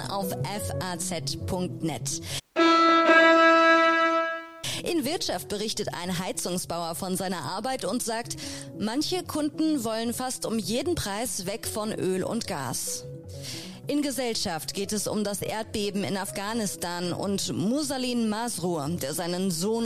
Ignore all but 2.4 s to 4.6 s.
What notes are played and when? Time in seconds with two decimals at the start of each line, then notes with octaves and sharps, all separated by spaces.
2.57 E4
3.06 E4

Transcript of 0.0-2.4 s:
auf faz.net.